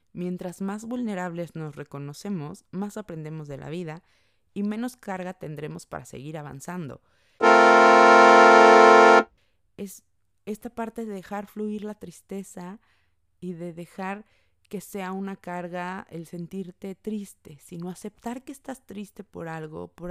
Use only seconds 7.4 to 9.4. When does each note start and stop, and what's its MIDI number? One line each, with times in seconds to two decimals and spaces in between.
7.42 9.19 57
7.42 9.19 60
7.42 9.19 65
7.42 9.19 69
7.42 9.19 70